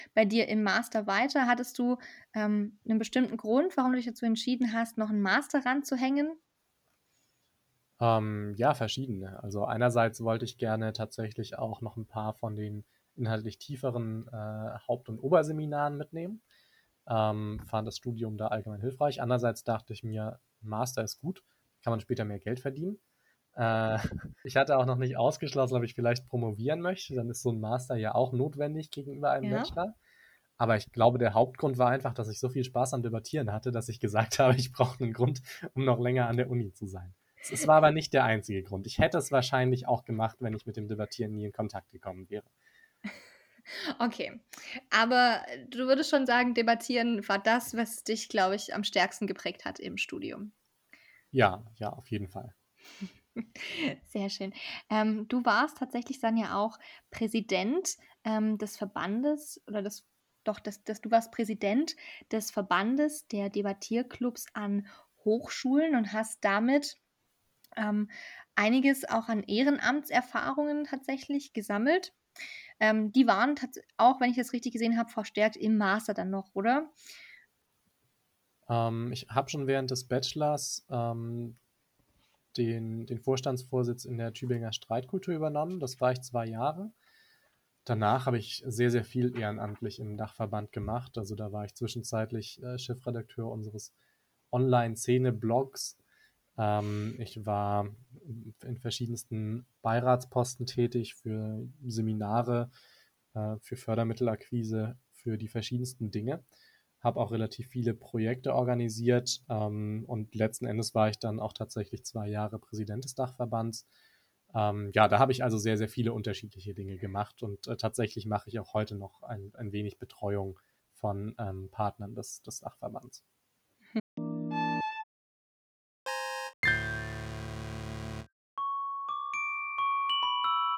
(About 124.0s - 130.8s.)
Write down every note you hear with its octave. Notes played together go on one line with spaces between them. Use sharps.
E3 A#3 D4
A5
C5 G#5 A#5
D2 A2 G6 A6 C7
C#6
D6
D7
C#6
F#7
B5
E6